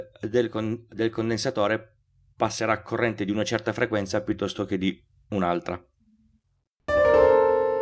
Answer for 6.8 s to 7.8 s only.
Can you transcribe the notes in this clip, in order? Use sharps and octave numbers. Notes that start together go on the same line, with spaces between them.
D5
C5
A#4
A4 C5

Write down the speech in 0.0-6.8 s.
del, con, del condensatore passerà corrente di una certa frequenza piuttosto che di un'altra.